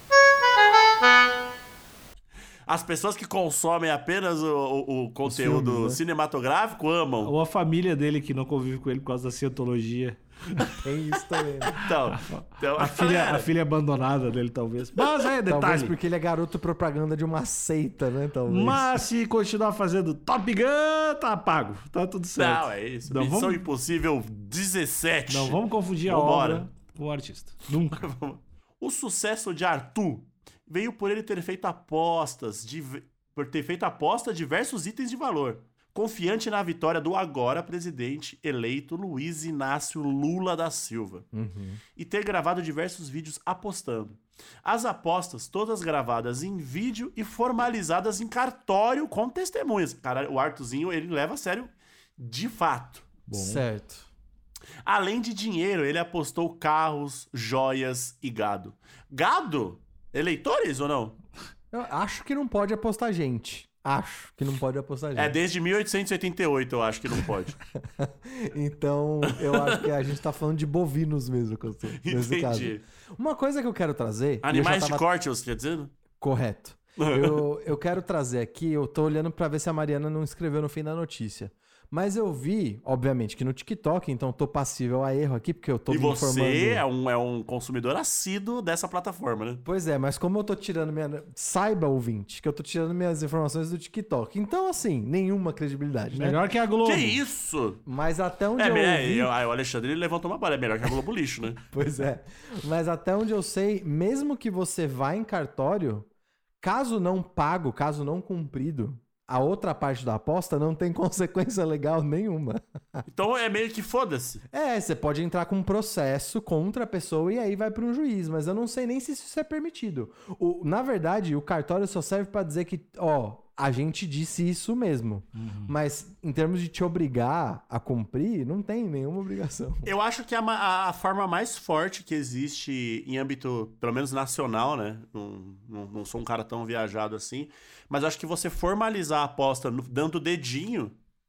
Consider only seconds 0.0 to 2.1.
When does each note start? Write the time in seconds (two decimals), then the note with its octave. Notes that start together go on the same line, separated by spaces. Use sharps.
0.12 C#5
0.43 B4
0.57 G#4
0.73 A4
1.02 B3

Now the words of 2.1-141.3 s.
As pessoas que consomem apenas o, o- o conteúdo filmes, né? cinematográfico amam. Ou a família dele que não convive com ele por causa da cientologia. Tem isso também. Né? Então, então A filha, a filha abandonada dele, talvez. Mas é, Talvez detalhe. porque ele é garoto propaganda de uma seita, né? Talvez. Mas se continuar fazendo Top Gun, tá pago. Tá tudo certo. Não, é isso. Não Missão vamos- Impossível 17. Não vamos confundir a Vambora. obra com o artista. Nunca. O sucesso de Arthur veio por ele ter feito apostas, de, por ter feito aposta a diversos itens de valor. Confiante na vitória do agora presidente eleito Luiz Inácio Lula da Silva. E ter gravado diversos vídeos apostando. As apostas, todas gravadas em vídeo e formalizadas em cartório com testemunhas. Cara, o Arthurzinho, ele leva a sério de fato. Certo. Além de dinheiro, ele apostou carros, joias e gado. Gado? Eleitores ou não? Eu acho que não pode apostar gente. Acho que não pode apostar gente. É desde 1888, eu acho que não pode. Então, eu acho que a gente tá falando de bovinos mesmo, nesse caso. Entendi. Uma coisa que eu quero trazer. Animais de tava- corte, você quer dizer? Correto. Eu, eu quero trazer aqui, eu tô olhando pra ver se a Mariana não escreveu no fim da notícia. Mas eu vi, obviamente, que no TikTok, então tô passível a erro aqui, porque eu tô E me você informando. é um, é um consumidor assíduo dessa plataforma, né? Pois é, mas como eu tô tirando minha. Saiba, ouvinte, que eu tô tirando minhas informações do TikTok. Então, assim, nenhuma credibilidade, né? Melhor que a Globo. Que isso? Mas até onde É, eu é, ouvi... o Alexandre ele levantou uma bola. É melhor que a Globo Lixo, né? Pois é. Mas até onde eu sei, mesmo que você vá em cartório, caso não pago, caso não cumprido, a outra parte da aposta não tem consequência legal nenhuma. Então é meio que foda-se. É, você pode entrar com um processo contra a pessoa e aí vai para um juiz, mas eu não sei nem se isso é permitido. O, na verdade, o cartório só serve para dizer que, ó, a gente disse isso mesmo. Mas em termos de te obrigar a cumprir, não tem nenhuma obrigação. Eu acho que a, ma- a- a forma mais forte que existe em âmbito, pelo menos nacional, né? Não, não, não sou um cara tão viajado assim, mas acho que você formalizar a aposta no- dando dedinho